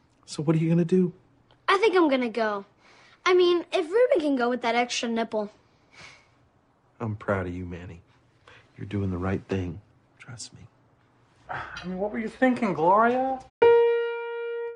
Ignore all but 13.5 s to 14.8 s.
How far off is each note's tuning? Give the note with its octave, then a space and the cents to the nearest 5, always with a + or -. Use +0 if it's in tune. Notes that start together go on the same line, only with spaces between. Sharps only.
A#4 +10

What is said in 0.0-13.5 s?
So, what are you going to do? I think I'm gonna go. I mean, if Ruben can go with that extra nipple. I'm proud of you, Manny. You're doing the right thing. Trust me. I mean, what were you thinking, Gloria?